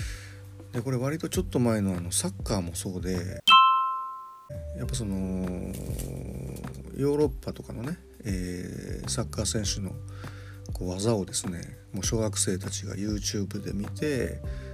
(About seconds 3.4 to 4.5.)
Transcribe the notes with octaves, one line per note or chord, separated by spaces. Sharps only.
C6 E6 E7 G7